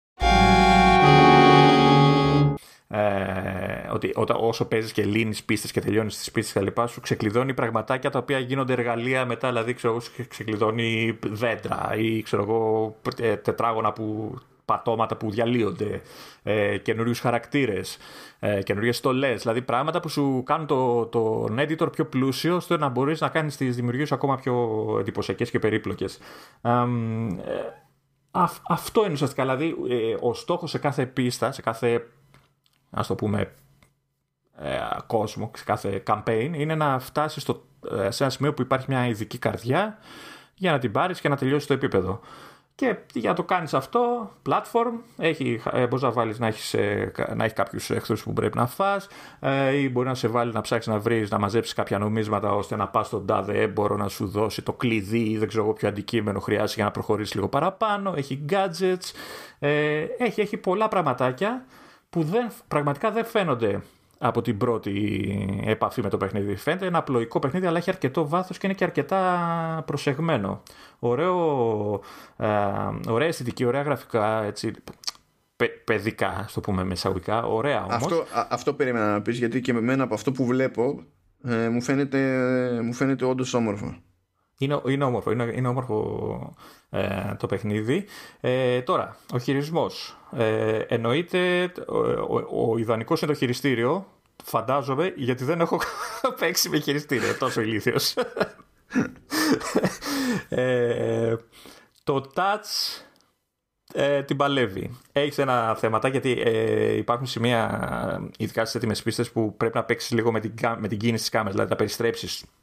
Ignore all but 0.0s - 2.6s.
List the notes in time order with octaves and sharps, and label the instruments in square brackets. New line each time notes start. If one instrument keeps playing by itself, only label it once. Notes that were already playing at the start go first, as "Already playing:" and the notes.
[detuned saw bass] A1 [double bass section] F#3 G3 [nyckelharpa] F#4 G5 [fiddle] F5 G#5
[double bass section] D2 F3 A#3 [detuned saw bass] D3 [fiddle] C#4 G#4
[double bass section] D2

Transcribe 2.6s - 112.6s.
ε, ότι όταν, όσο παίζεις και λύνεις πίστες και τελειώνεις τις πίστες και λοιπά, σου ξεκλειδώνει πραγματάκια τα οποία γίνονται εργαλεία μετά. Δηλαδή, ξέρω ξεκλειδώνει δέντρα ή ξέρω εγώ τετράγωνα που πατώματα που διαλύονται, ε, καινούριους χαρακτήρες, ε, καινούριες στολές. Δηλαδή πράγματα που σου κάνουν το, το editor πιο πλούσιο, ώστε να μπορείς να κάνεις τις δημιουργίες ακόμα πιο εντυπωσιακές και περίπλοκες. Ε, αυτό είναι ουσιαστικά. Δηλαδή, ε, ο στόχος σε κάθε πίστα, σε κάθε ας το πούμε ε, κόσμο, σε κάθε campaign, είναι να φτάσεις στο, σε ένα σημείο που υπάρχει μια ειδική καρδιά για να την πάρεις και να τελειώσεις το επίπεδο. Και για να το κάνεις αυτό, platform, έχει, ε, μπορείς να βάλεις να, έχεις, ε, να έχει κάποιους εχθρούς που πρέπει να φας ε, ή μπορεί να σε βάλει να ψάξεις να βρεις, να μαζέψεις κάποια νομίσματα ώστε να πας στον τάδε έμπορο να σου δώσει το κλειδί ή δεν ξέρω ποιο αντικείμενο χρειάζεται για να προχωρήσεις λίγο παραπάνω, έχει gadgets, έχει, έχει πολλά πραγματάκια που δεν, πραγματικά δεν φαίνονται από την πρώτη επαφή με το παιχνίδι. Φαίνεται ένα απλοϊκό παιχνίδι, αλλά έχει αρκετό βάθος και είναι και αρκετά προσεγμένο. Ωραίο, ε, ωραία αισθητική, ωραία γραφικά, έτσι, παιδικά, στο πούμε μεσαγωγικά, ωραία όμως. Αυτό, αυτό περίμενα να πεις, γιατί και με μένα από αυτό που βλέπω ε, μου, φαίνεται, μου φαίνεται όντως όμορφο. Είναι, είναι όμορφο, είναι, είναι όμορφο ε, το παιχνίδι. Ε, τώρα, ο χειρισμός. Ε, εννοείται, ο, ο, ο ιδανικός είναι το χειριστήριο, φαντάζομαι, γιατί δεν έχω παίξει με χειριστήριο, τόσο ηλίθιος. ε, το touch ε, την παλεύει. Έχεις ένα θέματα γιατί ε, υπάρχουν σημεία, ειδικά στις έτοιμες πίστες, που πρέπει να παίξεις λίγο με την, με την κίνηση της κάμερας, δηλαδή να περιστρέψεις